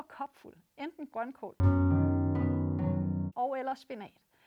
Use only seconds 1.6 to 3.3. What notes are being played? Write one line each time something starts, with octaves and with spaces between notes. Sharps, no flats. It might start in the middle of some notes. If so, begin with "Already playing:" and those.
Already playing: F#2 F#3 B3
D#3
B3
F#3